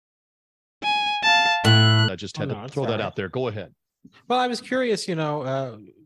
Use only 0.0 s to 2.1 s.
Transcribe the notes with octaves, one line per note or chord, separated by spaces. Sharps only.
G#5
F5 A5
A2 F#6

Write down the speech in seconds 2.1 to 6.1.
I just had oh, no, to throw that out there. Go ahead. Well, I was curious, you know, uh,